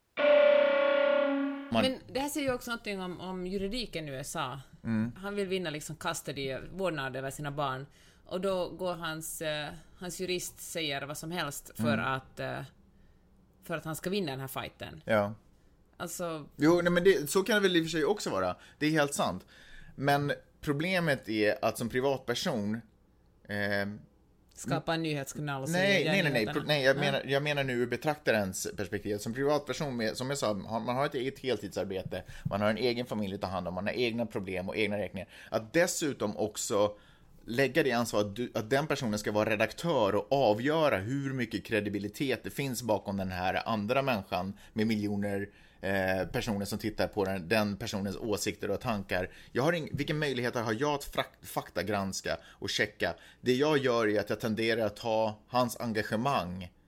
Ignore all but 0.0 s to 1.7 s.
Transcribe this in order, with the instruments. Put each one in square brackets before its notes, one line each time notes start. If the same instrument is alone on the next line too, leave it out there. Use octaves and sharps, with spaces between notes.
[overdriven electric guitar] C#4 D5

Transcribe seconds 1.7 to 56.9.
man, Men det här säger ju också någonting om, om juridiken i USA. Mm. Han vill vinna liksom custody, vårdnad över sina barn. Och då går hans, eh, hans jurist säger vad som helst för Mm. att eh, för att han ska vinna den här fighten. ja. Alltså, Jo, nej, men det, så kan det väl i och för sig också vara. Det är helt sant. Men problemet är att som privatperson eh, skapa en nyhetskanal och Nej, nej, nej, nej, nej jag, menar, jag menar nu ur betraktarens perspektiv. Som privatperson, med, som jag sa, man har ett eget heltidsarbete, man har en egen familj att ta hand om, man har egna problem och egna räkningar. Att dessutom också lägga det ansvaret att den personen ska vara redaktör och avgöra hur mycket kredibilitet det finns bakom den här andra människan med miljoner eh, personer som tittar på den, den personens åsikter och tankar. Jag har ing, vilka möjligheter har jag att faktagranska och checka? Det jag gör är att jag tenderar att ta hans engagemang